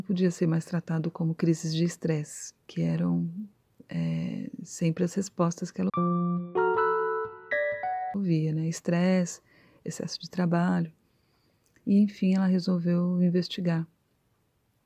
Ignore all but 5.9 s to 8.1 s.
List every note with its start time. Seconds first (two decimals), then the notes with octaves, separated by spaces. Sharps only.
5.94 F3 D6
6.55 F#4 A4 A#5 F6
6.76 A4 B5 E6 F#6
7.51 D5 G#6 A#6 B6
7.83 F#5